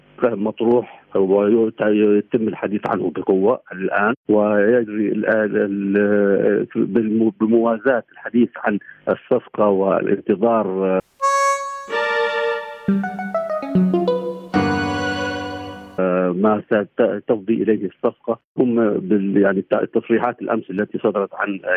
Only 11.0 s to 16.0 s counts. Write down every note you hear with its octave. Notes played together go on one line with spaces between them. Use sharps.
C#5
A#4 D5 A5
G3
F#5
F#5
E5
D#5
C#4
F#3
F4
B4
E2 G2 D3 A#3 B4 C#5 F#5 F#6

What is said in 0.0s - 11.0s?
مطروح ويتم الحديث عنه بقوة الآن ويجري بموازاة الحديث عن الصفقة والانتظار